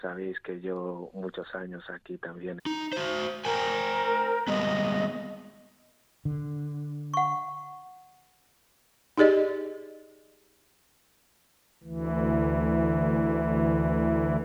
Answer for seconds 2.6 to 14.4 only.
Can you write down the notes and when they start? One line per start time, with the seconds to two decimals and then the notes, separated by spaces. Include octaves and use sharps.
2.66 D#4
2.93 F#4 C5
3.45 A#4 C5 G5 G#5
4.48 G3 G#3 B3 D#5
6.25 D3
7.14 F#5 C#6
9.18 D#4 G4 G#4 D5 D#5
11.83 D2 E3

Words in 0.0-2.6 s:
sabéis que yo muchos años aquí también